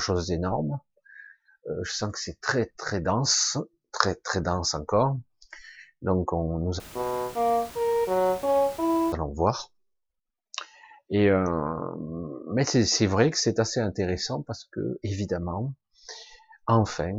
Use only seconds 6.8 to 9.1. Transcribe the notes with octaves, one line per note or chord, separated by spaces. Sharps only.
B2
A#3
A#4
F#3
C#4
E4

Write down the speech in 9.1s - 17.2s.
allons voir. Et euh, mais c'est vrai que c'est assez intéressant parce que évidemment, enfin,